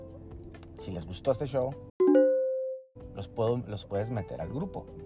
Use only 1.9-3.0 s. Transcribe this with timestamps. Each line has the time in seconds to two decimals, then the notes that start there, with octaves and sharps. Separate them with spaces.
2.00 F#4
2.07 D4
2.15 C5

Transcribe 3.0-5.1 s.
los, puedo, los puedes meter al grupo.